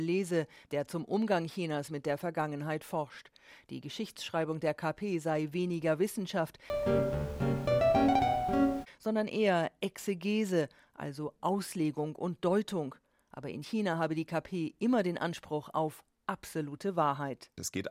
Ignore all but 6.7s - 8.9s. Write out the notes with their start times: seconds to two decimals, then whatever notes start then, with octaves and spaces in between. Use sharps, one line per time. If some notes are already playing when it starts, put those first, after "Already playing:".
Already playing: D5
6.86 C#3 G3 A#3
7.13 D2
7.40 C#3 G3 A#3
7.67 B2 D5
7.81 E5
7.94 G3 A#3 C#4 G5
8.08 F#5
8.15 G5
8.22 B2 F#5
8.49 G3 A#3 C#4